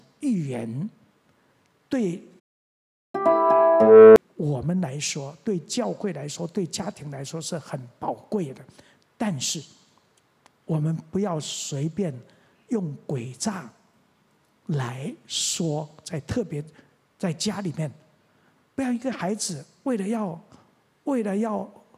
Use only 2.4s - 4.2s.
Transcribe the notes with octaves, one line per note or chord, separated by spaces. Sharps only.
G4
E4
G#5
A2